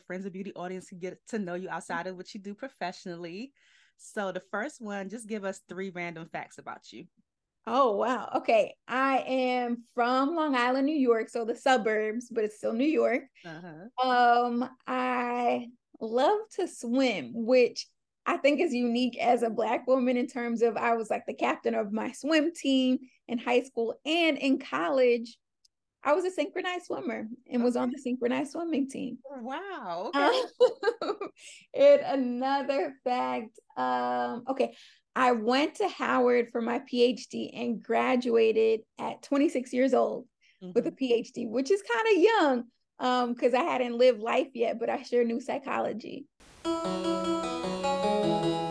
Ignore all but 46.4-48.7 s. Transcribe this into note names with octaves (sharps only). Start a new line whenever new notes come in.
E4
F#3
E4
E4
B3
F#3
C#4
G#3
E3
E3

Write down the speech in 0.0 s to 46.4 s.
Friends of Beauty audience can get to know you outside of what you do professionally. So the first one, just give us three random facts about you. Oh wow. Okay. I am from Long Island, New York, so the suburbs, but it's still New York. Uh-huh. Um I love to swim, which I think is unique as a black woman in terms of I was like the captain of my swim team in high school and in college. I was a synchronized swimmer and was on the synchronized swimming team. Wow. Okay. Um, and another fact, um, okay, I went to Howard for my PhD and graduated at 26 years old mm-hmm. with a PhD, which is kind of young because um, I hadn't lived life yet, but I sure knew psychology.